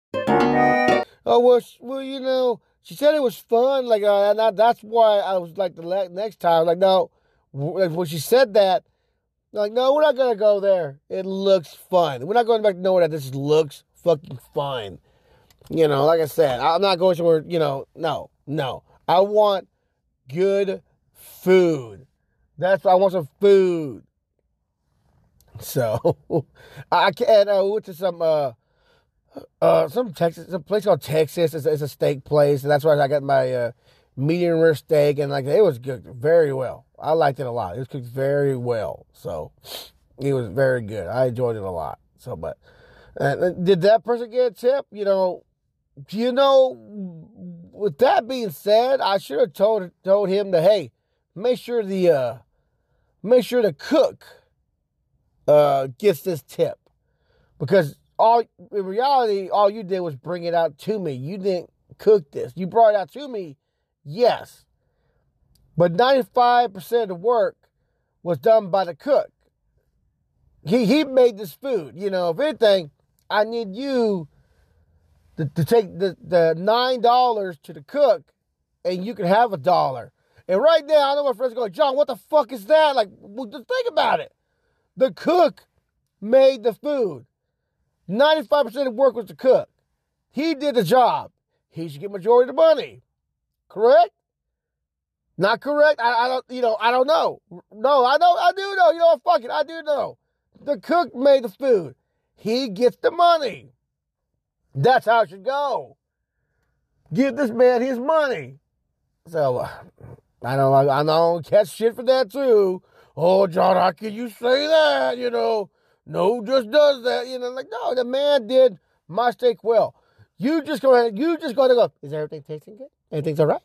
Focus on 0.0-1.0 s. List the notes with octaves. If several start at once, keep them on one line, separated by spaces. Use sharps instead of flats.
C5 D5
D2 C#4 D4 F4 A#4 F#5
B3
D#5 F#5 G5
F#4 A#4 D5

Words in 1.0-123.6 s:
oh well, well, you know, she said it was fun. Like, uh, and I, that's why I was like the next time, like, no, like when she said that, like, no, we're not gonna go there. It looks fun. We're not going back to nowhere that this looks fucking fun. You know, like I said, I'm not going somewhere. You know, no, no. I want good food. That's why I want some food. So I can't. I went to some uh uh some Texas, some place called Texas. It's, it's a steak place, and that's where I got my uh, medium rare steak, and like it was cooked very well. I liked it a lot. It was cooked very well, so it was very good. I enjoyed it a lot. So, but uh, did that person get a tip? You know, you know. With that being said, I should have told told him that hey make sure the uh, make sure the cook uh, gets this tip because all in reality, all you did was bring it out to me. You didn't cook this. You brought it out to me, yes, but ninety five percent of the work was done by the cook. He he made this food. You know, if anything, I need you to, to take the, the nine dollars to the cook, and you can have a dollar. And right now, I know my friends go, John, what the fuck is that? Like, well, think about it. The cook made the food. 95% of work was the cook. He did the job. He should get majority of the money. Correct? Not correct? I, I don't, you know, I don't know. No, I know, I do know. You know, fuck it, I do know. The cook made the food. He gets the money. That's how it should go. Give this man his money. So, uh, I know, I know, catch shit for that too. Oh, John, how can you say that? You know, no, just does that. You know, like no, the man did my steak well. You just go ahead. You just go to go. Is everything tasting good? Everything's all right.